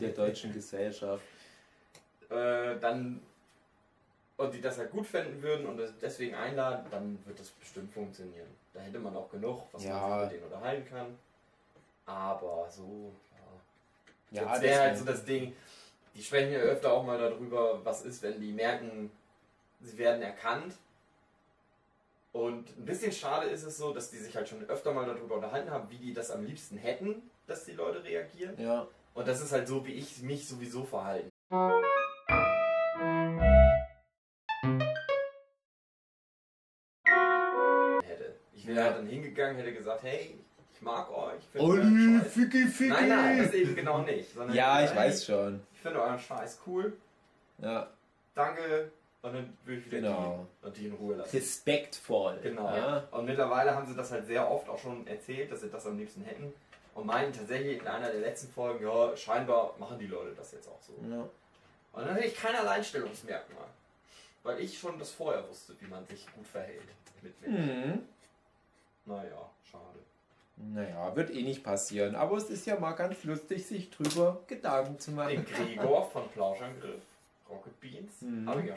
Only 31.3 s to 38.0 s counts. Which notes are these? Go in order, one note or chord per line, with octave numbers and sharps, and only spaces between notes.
F#3
A#4
C#5
D#6
E5 D#6 D7
E3 E4
C2 E5 F#5
A5
C3
D#5
G6
C#5
F4 F#4 A#6
C#4 B4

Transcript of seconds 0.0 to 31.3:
der deutschen Gesellschaft. äh, dann und die das halt gut finden würden und deswegen einladen, dann wird das bestimmt funktionieren. Da hätte man auch genug, was Ja. man sich mit denen unterhalten kann. Aber so, ja. Ja, das wäre halt so das Ding. Die sprechen ja öfter auch mal darüber, was ist, wenn die merken, sie werden erkannt. Und ein bisschen schade ist es so, dass die sich halt schon öfter mal darüber unterhalten haben, wie die das am liebsten hätten, dass die Leute reagieren. ja. Und das ist halt so, wie ich mich sowieso verhalten